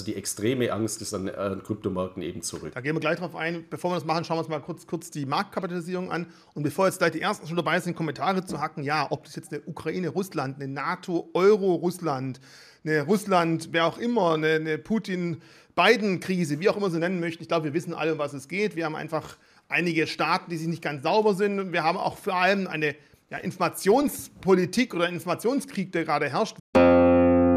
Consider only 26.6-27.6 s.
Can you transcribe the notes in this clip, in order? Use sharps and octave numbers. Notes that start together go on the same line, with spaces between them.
F2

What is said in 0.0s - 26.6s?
die extreme Angst ist an, an Kryptomärkten eben zurück. Da gehen wir gleich drauf ein. Bevor wir das machen, schauen wir uns mal kurz, kurz die Marktkapitalisierung an. Und bevor jetzt gleich die ersten schon dabei sind, Kommentare zu hacken, ja, ob das jetzt eine Ukraine, Russland, eine NATO, Euro, Russland, eine Russland, wer auch immer, eine, eine Putin-Biden-Krise, wie auch immer sie nennen möchten. Ich glaube, wir wissen alle, um was es geht. Wir haben einfach einige Staaten, die sich nicht ganz sauber sind. Wir haben auch vor allem eine ja, Informationspolitik oder Informationskrieg, der gerade herrscht.